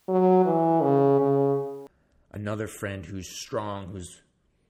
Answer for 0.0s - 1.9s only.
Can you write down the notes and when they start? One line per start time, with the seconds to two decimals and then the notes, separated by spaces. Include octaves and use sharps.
0.08 F#3
0.46 E3
0.82 C#3
1.20 C#3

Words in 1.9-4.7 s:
another friend who's strong, who's